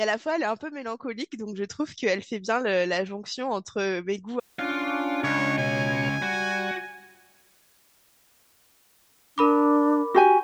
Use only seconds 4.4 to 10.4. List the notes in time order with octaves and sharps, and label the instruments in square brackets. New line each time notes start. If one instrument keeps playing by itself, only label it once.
[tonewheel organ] C#4 D4 [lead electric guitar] F4 F5
[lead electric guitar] C#2 [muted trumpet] C#5
[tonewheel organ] B2 C#5 [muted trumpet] G#5
[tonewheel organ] G3 [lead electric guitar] F#4
[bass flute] D4 [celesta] A#4 B5 D6
[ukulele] F#4 G4 G#5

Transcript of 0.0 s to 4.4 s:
la fois elle est un peu mélancolique. Donc je trouve qu'elle fait bien le- la jonction entre mes goûts